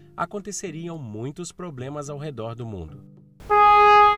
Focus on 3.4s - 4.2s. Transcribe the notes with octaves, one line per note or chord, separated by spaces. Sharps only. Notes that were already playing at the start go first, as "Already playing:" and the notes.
G#4